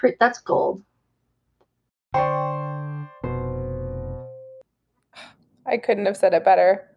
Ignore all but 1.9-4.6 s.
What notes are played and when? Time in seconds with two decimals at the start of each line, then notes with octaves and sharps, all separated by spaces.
2.14 D3 C5 D5 G5 C6 C#6
3.24 F1 B2 C5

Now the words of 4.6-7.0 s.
I couldn't have said it better.